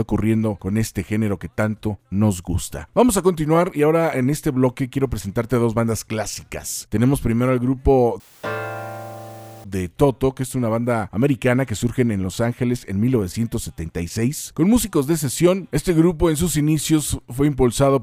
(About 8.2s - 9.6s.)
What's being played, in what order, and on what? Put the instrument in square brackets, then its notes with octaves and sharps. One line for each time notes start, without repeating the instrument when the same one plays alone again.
[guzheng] A2 G3 F4 C5 [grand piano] D5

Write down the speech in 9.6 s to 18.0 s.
de Toto, que es una banda americana que surge en Los Ángeles en 1976 con músicos de sesión. Este grupo en sus inicios fue impulsado